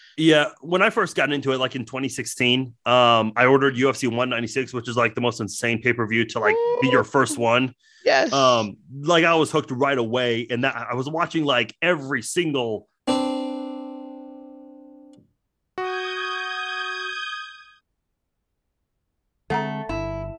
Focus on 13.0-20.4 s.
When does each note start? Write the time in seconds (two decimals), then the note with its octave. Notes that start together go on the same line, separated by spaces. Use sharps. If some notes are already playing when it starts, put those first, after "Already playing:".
13.08 C4 D4 B4
15.78 F#4 D#6 G6 G#6
19.50 D3 G#3 A3 C4 A4 F#5 A#5
19.89 G1 E4